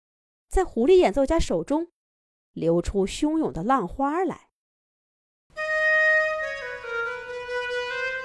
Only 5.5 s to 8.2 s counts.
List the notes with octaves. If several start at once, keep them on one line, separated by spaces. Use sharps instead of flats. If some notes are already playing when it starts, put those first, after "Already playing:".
D#5
C#5
B4
A#4
B4
B4
B4
B4
C5